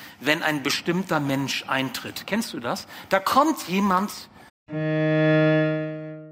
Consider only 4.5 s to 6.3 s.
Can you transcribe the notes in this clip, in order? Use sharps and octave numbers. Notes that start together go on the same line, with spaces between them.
D#3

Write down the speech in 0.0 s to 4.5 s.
wenn ein bestimmter Mensch eintritt. Kennst du das? Da kommt jemand